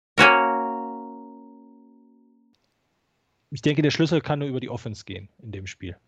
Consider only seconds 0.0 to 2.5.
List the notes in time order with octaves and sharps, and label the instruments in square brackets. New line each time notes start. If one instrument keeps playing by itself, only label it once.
[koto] A#3 C#4 F#4 A#4